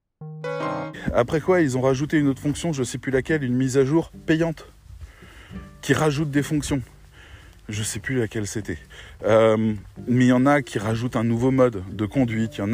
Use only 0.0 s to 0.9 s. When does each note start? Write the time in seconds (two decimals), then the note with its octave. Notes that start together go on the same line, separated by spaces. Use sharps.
0.21 D#3
0.44 C#4 B4
0.60 G2 C3 D#4 C6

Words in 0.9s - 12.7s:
Après quoi, ils ont rajouté une autre fonction, je ne sais plus laquelle, une mise à jour payante qui rajoute des fonctions. Je ne sais plus laquelle c'était. Euh, mais il y en a qui rajoutent un nouveau mode de conduite, il y en